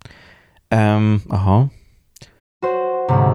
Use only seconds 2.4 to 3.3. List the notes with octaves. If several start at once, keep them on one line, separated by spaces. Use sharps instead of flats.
F#4 C5
D2 G#2 C3